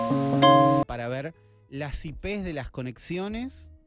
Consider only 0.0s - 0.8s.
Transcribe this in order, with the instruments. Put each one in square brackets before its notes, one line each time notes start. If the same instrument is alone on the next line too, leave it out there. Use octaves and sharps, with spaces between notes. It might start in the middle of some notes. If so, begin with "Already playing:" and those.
Already playing: [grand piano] A#2 [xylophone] C#5 F5 C6
[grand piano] C#3
C#3
[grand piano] D#3 [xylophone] C#5 F5 C6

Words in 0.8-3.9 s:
para ver las IPs de las conexiones